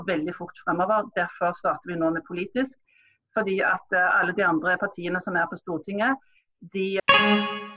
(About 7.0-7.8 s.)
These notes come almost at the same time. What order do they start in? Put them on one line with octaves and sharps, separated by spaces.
C#5 G#4 G#3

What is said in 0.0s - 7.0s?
veldig fort fremover. Derfor starter vi nå med politisk. Fordi at eh, alle de andre partiene som er på Stortinget, de